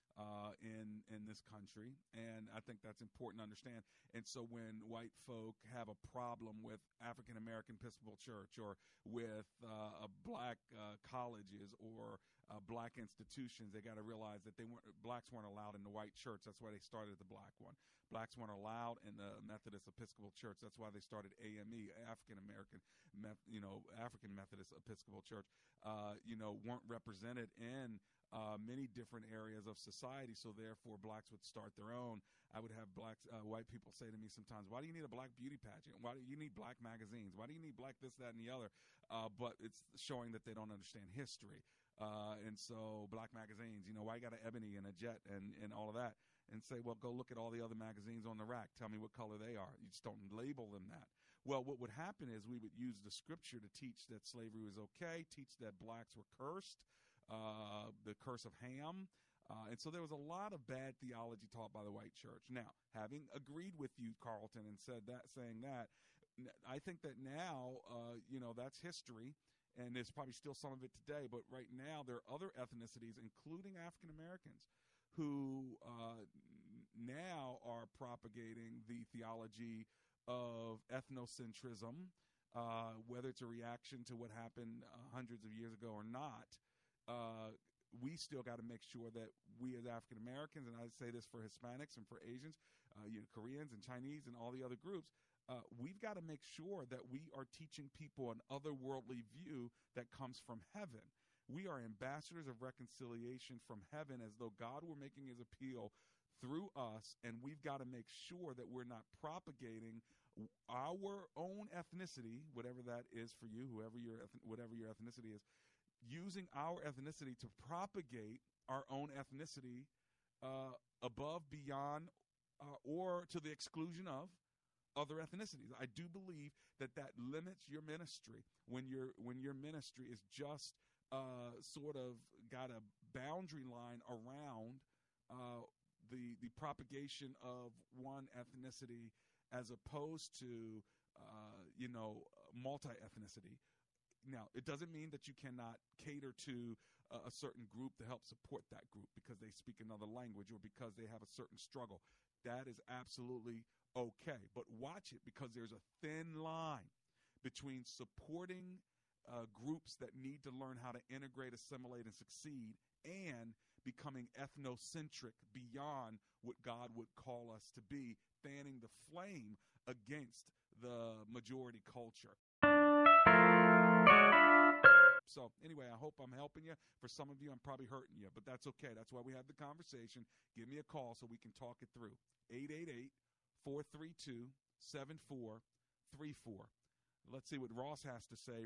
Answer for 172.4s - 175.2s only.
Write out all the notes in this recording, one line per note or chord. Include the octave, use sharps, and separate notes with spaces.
D4
E5
F3 A3 E4 F4 A#4
G#3 F#4 C#5 D5
D4 F4 E5 B5
C5 C#5 F6